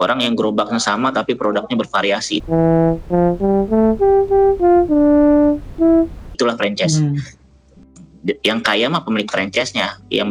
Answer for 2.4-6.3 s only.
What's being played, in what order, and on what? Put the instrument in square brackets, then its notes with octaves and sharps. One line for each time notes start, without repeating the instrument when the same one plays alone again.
[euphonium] E3
F3
G3
A3
G4
G4
F4
D4
E4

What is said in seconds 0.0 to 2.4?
orang yang gerobaknya sama tapi produknya bervariasi.